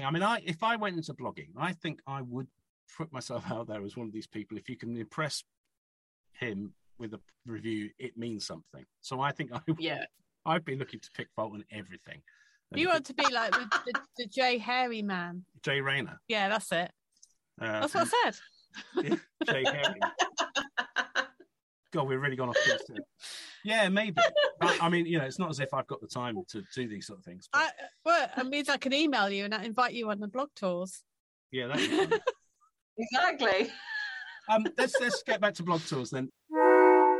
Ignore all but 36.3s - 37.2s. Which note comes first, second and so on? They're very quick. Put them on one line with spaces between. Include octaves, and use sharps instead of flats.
D#4 B4 A5 F#4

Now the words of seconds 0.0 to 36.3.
I mean, I if I went into blogging, I think I would put myself out there as one of these people. If you can impress him with a review, it means something. So I think I Yeah. I'd be looking to pick fault on everything. And You want to be like the, the, the Jay Hairy man. Jay Rayner. Yeah, that's it. Uh, That's what I said. Jay Herring. God, we've really gone off course here. Yeah, maybe. I, I mean, you know, it's not as if I've got the time to do these sort of things. But I, well, it means I can email you and I invite you on the blog tours. yeah, that'd be fun. Exactly. Um, let's let's get back to blog tours then.